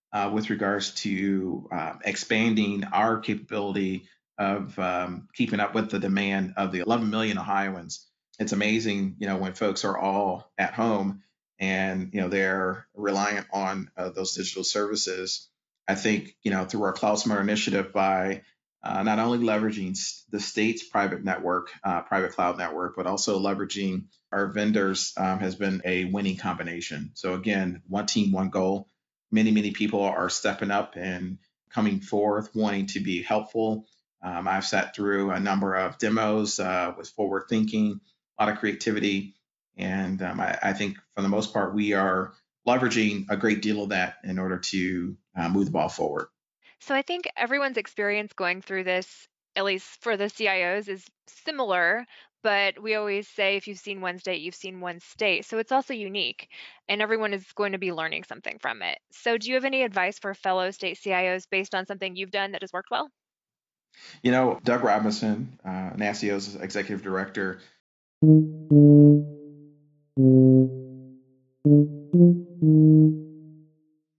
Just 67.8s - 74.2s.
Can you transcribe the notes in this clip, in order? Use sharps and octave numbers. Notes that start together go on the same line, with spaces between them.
D#3
D3
C3
D3
F3
D#3